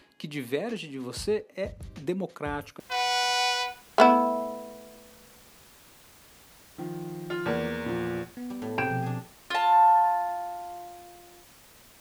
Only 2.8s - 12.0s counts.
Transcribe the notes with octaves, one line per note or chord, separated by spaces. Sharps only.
B4 F#5
A3 B3 E4
D#3 F3
F4
E2 A#3
A#2 F3
B3
G3
A2
C3 G#4 G5 E7
B2 F3
D4 G#4
F4 A5